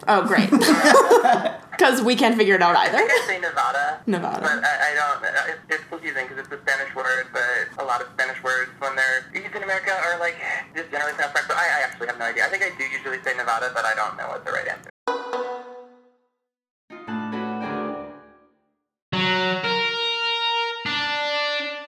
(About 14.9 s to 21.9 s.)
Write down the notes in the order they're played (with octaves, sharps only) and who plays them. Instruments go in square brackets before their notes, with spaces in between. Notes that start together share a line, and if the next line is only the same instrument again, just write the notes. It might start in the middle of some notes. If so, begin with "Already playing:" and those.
[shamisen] B4
B3
[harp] D#4 F4
A2 D4 A5 F#6
D4 E4 F#4 A4 B4 C#5
D2 D4 G#4 A#4 D5 G5
[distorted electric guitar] F#3
A#4
D4